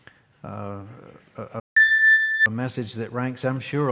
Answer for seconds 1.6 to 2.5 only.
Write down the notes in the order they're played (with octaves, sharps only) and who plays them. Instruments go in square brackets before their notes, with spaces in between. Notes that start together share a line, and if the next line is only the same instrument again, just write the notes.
[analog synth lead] A6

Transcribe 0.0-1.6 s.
Uh, a,